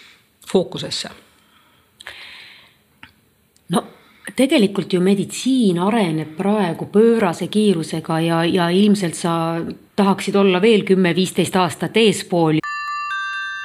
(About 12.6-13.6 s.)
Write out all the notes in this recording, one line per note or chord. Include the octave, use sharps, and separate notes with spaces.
D6 A6
D6
G6
G6